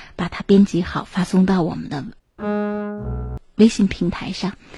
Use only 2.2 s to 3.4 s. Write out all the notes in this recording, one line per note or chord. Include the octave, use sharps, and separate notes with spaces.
G#3
B1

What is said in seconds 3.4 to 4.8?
微信平台上。